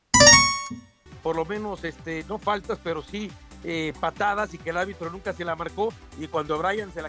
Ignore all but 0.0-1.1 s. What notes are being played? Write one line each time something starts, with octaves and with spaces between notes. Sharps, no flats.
B5
D5
A#5
C#6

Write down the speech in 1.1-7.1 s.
por lo menos, este, no faltas, pero sí eh, patadas y que el árbitro nunca se la marcó y cuando Brian se la